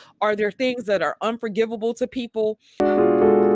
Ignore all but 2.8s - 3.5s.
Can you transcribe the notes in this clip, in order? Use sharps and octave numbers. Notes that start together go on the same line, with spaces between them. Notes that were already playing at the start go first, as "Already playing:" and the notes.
Already playing: G#3 D4 F#4
B2 F4 G#4
G#3 F#4 A4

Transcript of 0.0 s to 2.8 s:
Are there things that are unforgivable to people?